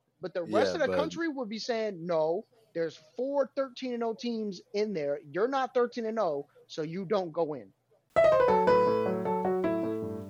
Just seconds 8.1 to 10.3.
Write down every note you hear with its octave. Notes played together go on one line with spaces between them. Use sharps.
E5
D#5
C5
B4
F#3 A4
A2 B4
A2
F#3
F#3 A4
F#3 F#4
A2 E4
A2
G2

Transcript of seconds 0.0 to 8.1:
but the rest Yeah, of the but- country would be saying, no, there's four 13 and 0 teams in there. You're not 13 and 0, so you don't go in.